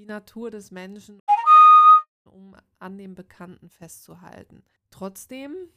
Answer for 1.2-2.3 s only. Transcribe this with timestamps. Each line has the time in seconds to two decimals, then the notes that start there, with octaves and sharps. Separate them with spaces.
1.28 G#5
1.37 A#5
1.45 D#6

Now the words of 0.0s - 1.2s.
Natur des Menschen,